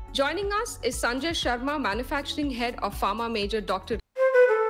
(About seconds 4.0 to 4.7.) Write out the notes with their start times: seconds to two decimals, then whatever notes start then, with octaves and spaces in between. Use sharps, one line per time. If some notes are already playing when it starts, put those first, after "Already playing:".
4.17 C5
4.33 B4
4.48 A4